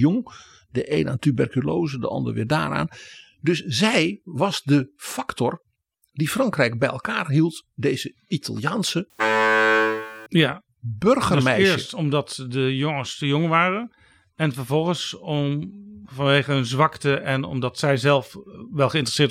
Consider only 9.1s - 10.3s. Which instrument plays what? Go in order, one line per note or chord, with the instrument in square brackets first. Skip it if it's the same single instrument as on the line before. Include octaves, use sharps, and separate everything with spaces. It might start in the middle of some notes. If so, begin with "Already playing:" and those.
[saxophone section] A2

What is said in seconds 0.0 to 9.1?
jong. De een aan tuberculose, de ander weer daaraan. Dus zij was de factor die Frankrijk bij elkaar hield. Deze Italiaanse